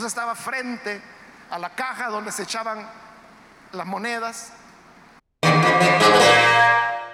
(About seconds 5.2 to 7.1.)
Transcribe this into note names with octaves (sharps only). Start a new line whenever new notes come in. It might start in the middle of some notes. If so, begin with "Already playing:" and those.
D#2 D#3
F2 F3
F2 F3
G#2 G#3
B3
A#2 A#3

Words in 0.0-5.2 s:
estaba frente a la caja donde se echaban las monedas.